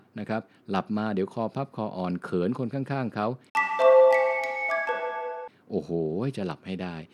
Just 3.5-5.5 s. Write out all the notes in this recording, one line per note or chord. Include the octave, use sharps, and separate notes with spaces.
A5 D6 B6
C5 E5 A5 C#6 D6
G#5 B6 C#7
C#7
E5 D6 G#6
B4 A5